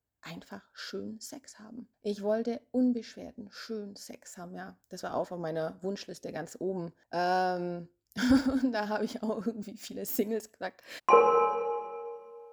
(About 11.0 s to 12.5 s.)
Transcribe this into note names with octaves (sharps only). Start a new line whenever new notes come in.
A#4 C#5 G#5 C6